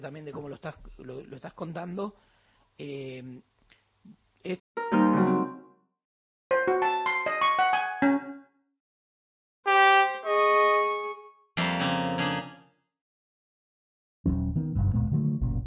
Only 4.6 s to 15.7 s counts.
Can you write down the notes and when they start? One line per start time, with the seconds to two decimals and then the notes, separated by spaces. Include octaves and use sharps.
4.77 A#4
4.91 D#2 G3 D#4 C5 F6
5.13 C#3 F#3
5.26 C4
6.51 C5
6.67 F#4
6.82 A5
7.06 C6
7.26 D#5
7.41 C#6
7.59 F#5
7.73 G#5
8.02 C#4
9.67 G4 C5
10.25 G#4 D#5 C#6
11.57 F2 G3 A#3 E5 F5 C6
11.80 C#3 A#3 C4
12.18 C#3 A#3 D4 G#4
14.26 D#1 F#2 F#3 C#4
14.56 D#3 B3
14.76 F#1 B1 G2
14.94 D1 A#2 G#3 B3
15.11 D3 D#3 F#3 A3
15.41 F#1 B1 F#2 A#2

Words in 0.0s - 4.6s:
también de cómo lo estás, lo, lo estás contando, eh, es